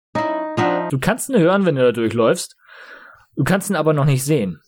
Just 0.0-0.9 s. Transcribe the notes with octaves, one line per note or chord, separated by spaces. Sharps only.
C#4 D#4 E4
F3 C4 D4 D#4 F#4 E5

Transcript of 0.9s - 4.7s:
Du kannst ihn hören, wenn du da durchläufst. Du kannst ihn aber noch nicht sehen.